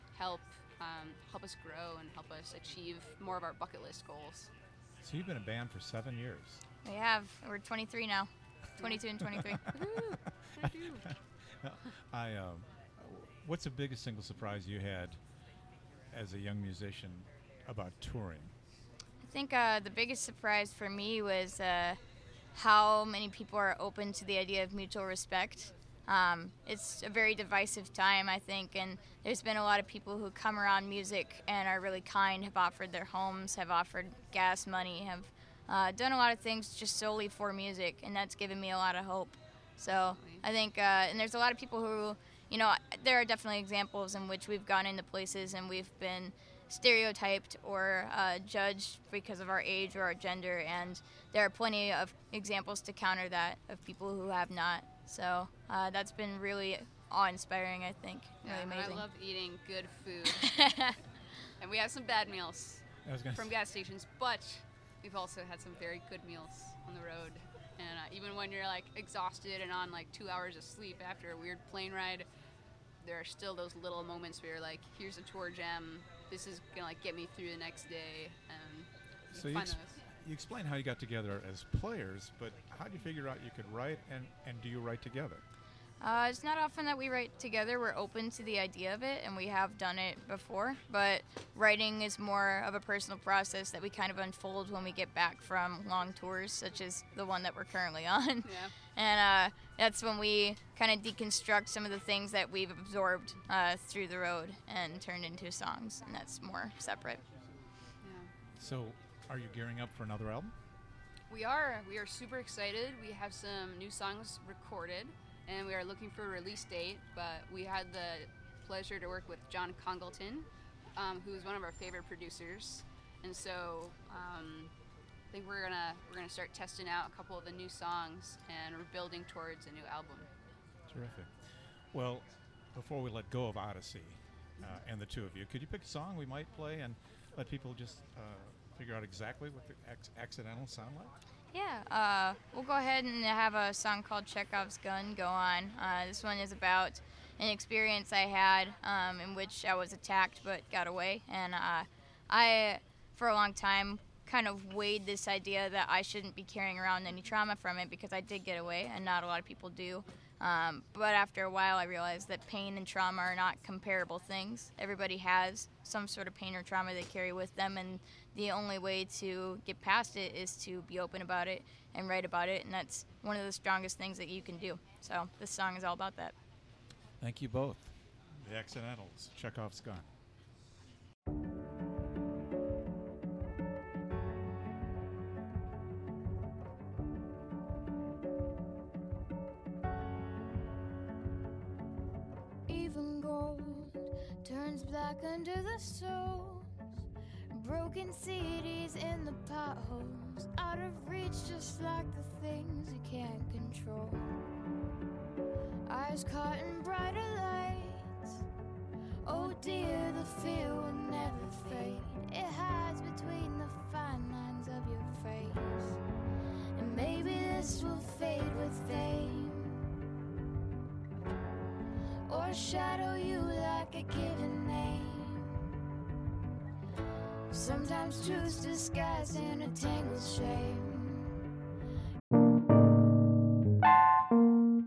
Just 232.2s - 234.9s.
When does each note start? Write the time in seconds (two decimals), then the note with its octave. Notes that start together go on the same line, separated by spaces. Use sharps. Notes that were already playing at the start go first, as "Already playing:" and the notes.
232.31 B2 E3 A#3 D4
232.69 A2 C#3 A#3 D#4 D5
233.65 G#2
233.83 F#5 A5 C6
234.31 A#3